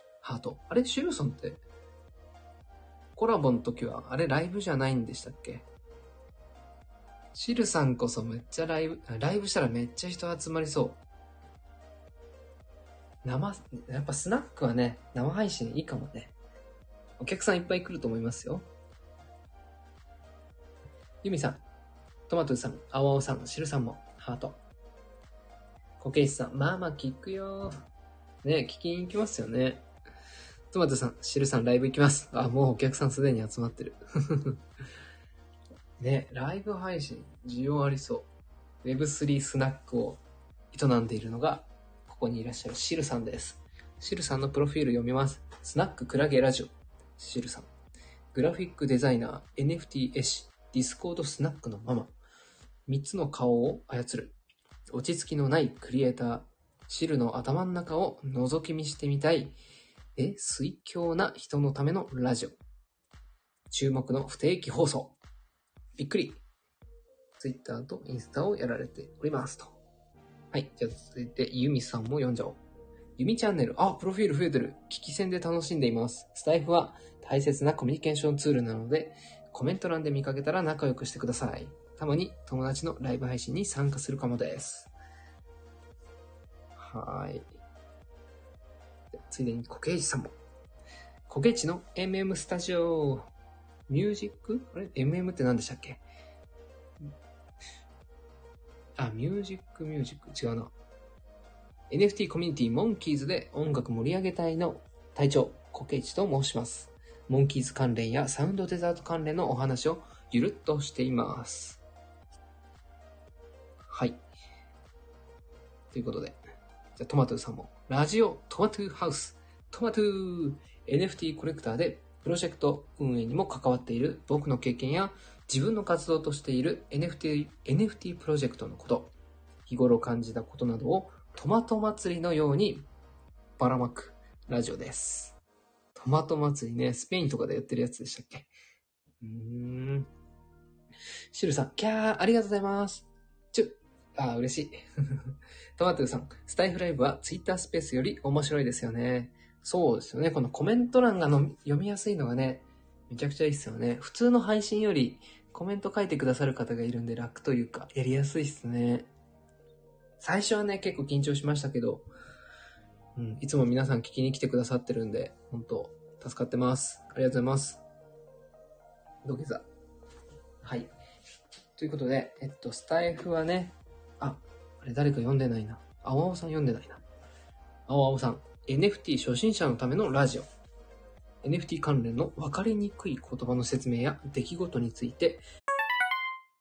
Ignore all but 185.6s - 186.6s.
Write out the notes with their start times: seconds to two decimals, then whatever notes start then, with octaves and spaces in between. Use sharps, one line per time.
185.68 C#5
185.79 A5
185.90 B5
186.00 F#5
186.11 C6